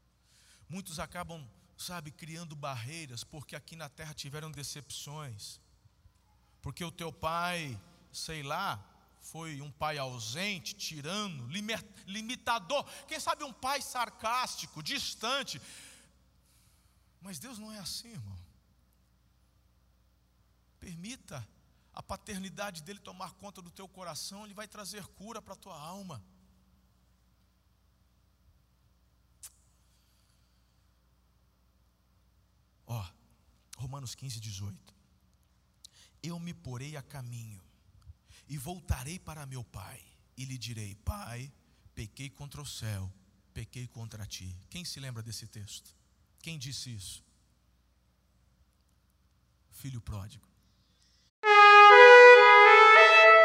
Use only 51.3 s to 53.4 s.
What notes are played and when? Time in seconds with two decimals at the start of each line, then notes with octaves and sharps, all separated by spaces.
51.45 G#4
51.91 B4
52.36 G#4
52.66 A4
52.96 E5